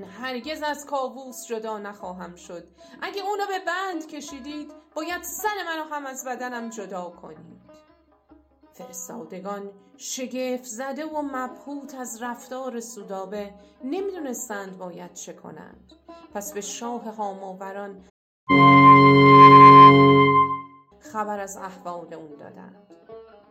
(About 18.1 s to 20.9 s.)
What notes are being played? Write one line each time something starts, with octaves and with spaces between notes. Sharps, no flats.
F#2 C#3 C6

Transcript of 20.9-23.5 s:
خبر از احوال اون دادند.